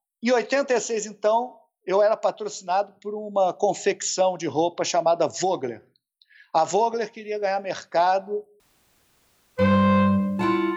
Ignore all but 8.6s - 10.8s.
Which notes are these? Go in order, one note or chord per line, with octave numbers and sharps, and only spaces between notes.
G2 C5
E4 F4 F#5 A5